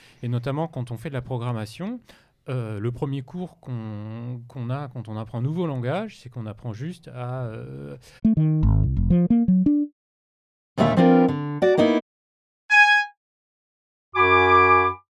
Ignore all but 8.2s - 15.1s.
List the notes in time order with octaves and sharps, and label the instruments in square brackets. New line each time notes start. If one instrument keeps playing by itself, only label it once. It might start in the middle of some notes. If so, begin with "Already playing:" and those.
[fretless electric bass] A3
D#3
G#1
C2
F1
F3
A#3
F#3
D4
[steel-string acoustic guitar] D#2 A#2 D3 A3 E5 F5
F3 C4 D4 F4 A#4 B4
D3
F#4 D5
A#3 B3 D#4 E4
[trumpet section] G#5
[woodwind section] F#2 F#4 G#5 B5 D6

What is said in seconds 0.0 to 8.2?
Et notamment, quand on fait de la programmation, euh, le premier cours qu'on a quand on apprend un nouveau langage, c'est qu'on apprend juste à, euh,